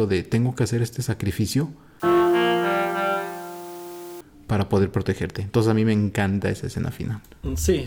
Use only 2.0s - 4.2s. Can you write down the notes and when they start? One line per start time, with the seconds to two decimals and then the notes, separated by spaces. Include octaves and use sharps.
2.03 F3 A3
2.33 A#3
2.63 G3
2.94 G3